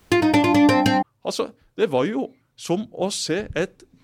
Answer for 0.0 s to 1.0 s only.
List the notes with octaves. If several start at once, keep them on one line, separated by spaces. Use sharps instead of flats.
F4
D#4
D4
F4
D4
C4
C4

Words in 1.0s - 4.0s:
Altså, det var jo som å se et